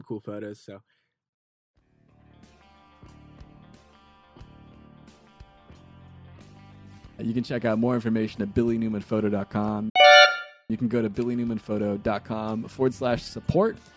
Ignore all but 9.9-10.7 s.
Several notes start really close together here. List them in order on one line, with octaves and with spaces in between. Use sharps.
F#5 D5 F6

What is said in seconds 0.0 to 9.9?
cool photos. So You can check out more information at billynewmanphoto.com.